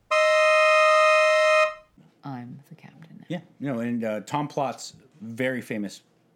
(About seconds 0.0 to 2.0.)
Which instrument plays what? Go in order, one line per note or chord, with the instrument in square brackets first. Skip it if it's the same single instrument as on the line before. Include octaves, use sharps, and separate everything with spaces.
[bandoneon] D#5 C6 D#6 E6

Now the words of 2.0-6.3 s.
now. I'm the captain. Yeah, you know, and uh, Tom Platz, very famous